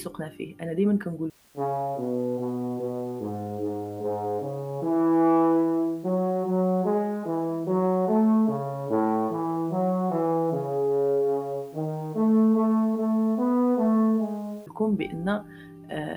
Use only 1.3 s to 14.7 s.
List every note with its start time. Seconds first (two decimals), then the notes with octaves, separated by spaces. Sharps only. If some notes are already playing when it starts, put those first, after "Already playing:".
1.57 C#3
1.97 B2
2.38 B2
2.79 B2
3.20 G#2
3.60 G#2
4.01 G#2
4.41 C#3
4.82 E3
6.04 F#3
6.45 F#3
6.85 G#3
7.26 E3
7.67 F#3
8.07 A3
8.48 C#3
8.89 A2
9.29 E3
9.70 F#3
10.11 E3
10.52 C#3
11.74 D#3
12.15 A3
12.56 A3
12.96 A3
13.37 B3
13.77 A3
14.18 G#3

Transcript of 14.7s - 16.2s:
لكم بأن آه،